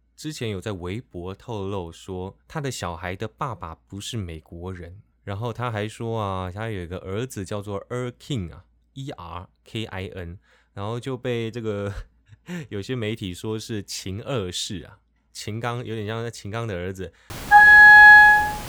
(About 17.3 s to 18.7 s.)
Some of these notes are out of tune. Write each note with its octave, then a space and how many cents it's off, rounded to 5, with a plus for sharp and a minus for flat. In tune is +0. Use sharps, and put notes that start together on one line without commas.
G#5 +20